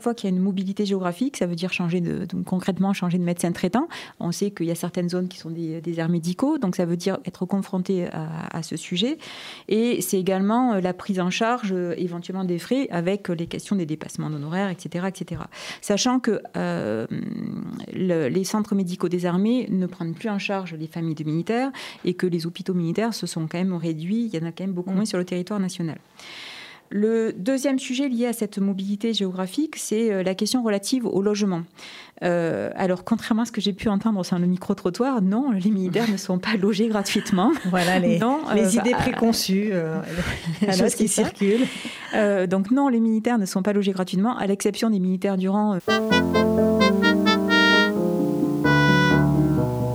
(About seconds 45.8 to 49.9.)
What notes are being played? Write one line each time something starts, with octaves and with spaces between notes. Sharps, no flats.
A3 G4
F2 B4
A3 C5
A3
G3 C5
D#4 A#4
G3 A4
D#4 A#4
G#3
F3
D3
D3
D2 B4
F#3
D2
D#3
B2
B2